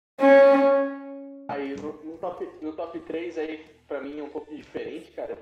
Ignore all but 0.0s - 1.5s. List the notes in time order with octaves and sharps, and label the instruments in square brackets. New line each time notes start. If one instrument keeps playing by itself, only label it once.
[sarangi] C#4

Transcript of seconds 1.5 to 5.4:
Aí, no, no, top, no top 3 aí, pra mim é um pouco diferente, cara.